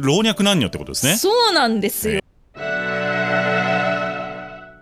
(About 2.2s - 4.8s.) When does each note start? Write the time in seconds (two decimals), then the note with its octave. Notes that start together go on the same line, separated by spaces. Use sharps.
2.58 B2 D3 F#3 E5 F#5